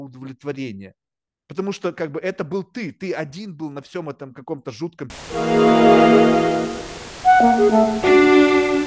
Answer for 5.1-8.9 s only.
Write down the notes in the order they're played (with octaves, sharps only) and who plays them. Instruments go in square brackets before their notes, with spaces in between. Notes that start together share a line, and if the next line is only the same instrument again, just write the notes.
[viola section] E3 A#3 F#4 G#4 D#5 F5
[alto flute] F#5
A#3
G#4
A3
[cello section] D4 [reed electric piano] F#4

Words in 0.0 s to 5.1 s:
удовлетворения. Потому что как бы это был ты, ты один был на всем этом каком-то жутком